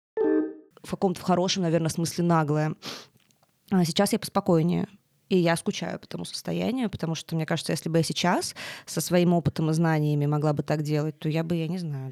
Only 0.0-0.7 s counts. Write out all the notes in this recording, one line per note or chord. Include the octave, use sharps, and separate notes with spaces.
D#4 G4 A4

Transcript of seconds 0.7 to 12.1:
в каком-то в хорошем, наверное, смысле наглая. А сейчас я поспокойнее. И я скучаю по тому состоянию, потому что, мне кажется, если бы я сейчас со своим опытом и знаниями могла бы так делать, то я бы, я не знаю,